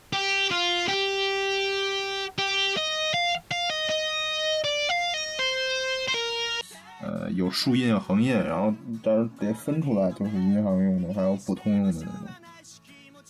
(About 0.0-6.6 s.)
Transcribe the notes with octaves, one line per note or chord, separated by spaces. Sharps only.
G4
F4
G4
G4
D#5
F5
F5
D#5
D#5
D5
F5
D#5
C5
C5
A#4